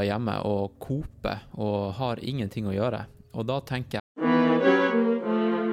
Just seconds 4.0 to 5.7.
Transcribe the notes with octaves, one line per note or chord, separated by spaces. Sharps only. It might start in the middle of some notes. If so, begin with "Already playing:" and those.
D#3 E3 B3 B4
F#3 C#4 G4 B4 C#5
A#3
F3 A3